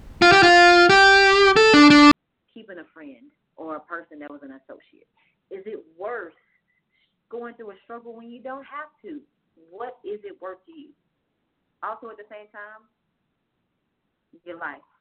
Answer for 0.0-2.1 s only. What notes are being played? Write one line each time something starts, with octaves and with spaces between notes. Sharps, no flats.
F4
G4
F4
G4
A4
D4
D4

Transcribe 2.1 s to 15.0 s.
keeping a friend or a person that was an associate? Is it worth going through a struggle when you don't have to? What is it worth to you? Also, at the same time, your life.